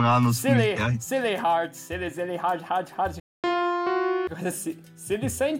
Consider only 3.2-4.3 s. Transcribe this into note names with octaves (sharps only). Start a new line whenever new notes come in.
F4
F#4